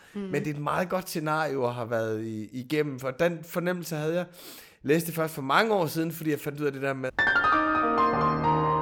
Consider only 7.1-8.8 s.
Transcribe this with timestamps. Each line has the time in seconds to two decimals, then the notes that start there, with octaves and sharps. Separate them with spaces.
7.19 A6
7.27 G6
7.35 F6
7.44 D#6
7.52 D#4 D6
7.75 D#6
7.83 A#3
7.98 C6
8.13 D#2
8.21 C6
8.44 D#3 A#5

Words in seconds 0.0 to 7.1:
Mm. Men det er et meget godt scenario at have været i, igennem, for den fornemmelse havde jeg læste det først for mange år siden, fordi jeg fandt ud af det der med,